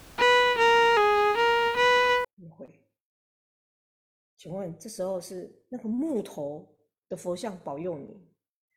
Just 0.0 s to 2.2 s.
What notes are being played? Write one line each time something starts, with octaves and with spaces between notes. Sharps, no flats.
B4
A#4
G#4
A#4
B4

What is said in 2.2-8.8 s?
也会。请问这时候是那个木头的佛像保佑你，